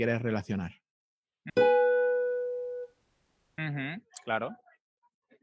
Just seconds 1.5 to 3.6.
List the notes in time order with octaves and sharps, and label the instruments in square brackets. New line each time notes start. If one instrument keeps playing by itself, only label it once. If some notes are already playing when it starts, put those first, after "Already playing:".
[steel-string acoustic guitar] B4 G#5